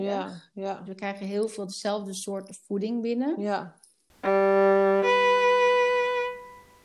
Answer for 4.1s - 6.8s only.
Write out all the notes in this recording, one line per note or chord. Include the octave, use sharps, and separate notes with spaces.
G3
B4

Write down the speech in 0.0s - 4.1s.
Ja. Ja. We krijgen heel veel dezelfde soorten voeding binnen. Ja.